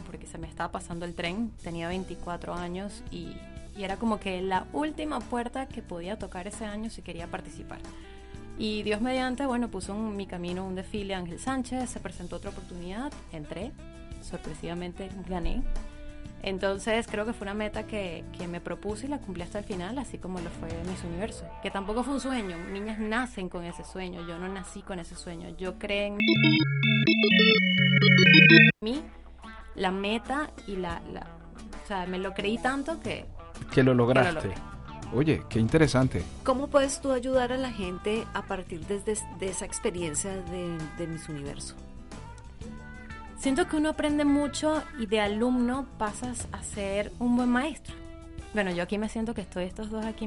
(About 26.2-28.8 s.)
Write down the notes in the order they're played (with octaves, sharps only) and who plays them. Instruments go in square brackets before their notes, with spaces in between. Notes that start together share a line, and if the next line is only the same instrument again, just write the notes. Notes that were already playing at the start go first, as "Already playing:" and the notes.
Already playing: [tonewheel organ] A3
E4
C#3
D#4
C#3
A3
A3 E4
G#4
F#3
A4
F#3
C#3
F#3 G#4
F#4
D#3
D#4
A3 E4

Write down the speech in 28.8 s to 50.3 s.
mí la meta y la, la o sea, me lo creí tanto que... Que lo lograste. Oye, qué interesante. ¿Cómo puedes tú ayudar a la gente a partir de, de esa experiencia de, de Miss Universo? Siento que uno aprende mucho y de alumno pasas a ser un buen maestro. Bueno, yo aquí me siento que estoy, estos dos aquí